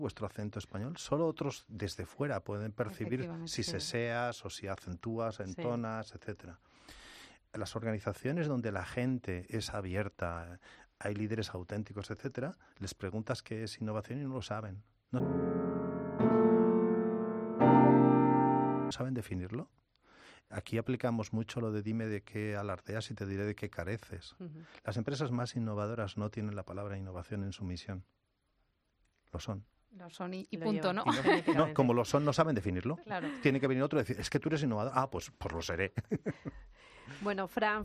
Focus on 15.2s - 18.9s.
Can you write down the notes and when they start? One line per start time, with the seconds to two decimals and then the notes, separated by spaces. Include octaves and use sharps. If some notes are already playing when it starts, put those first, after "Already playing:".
Already playing: F2 C#3 F#3 A3
16.19 A#2 F#3 A3
17.59 C3 F3 A#3 D4 G4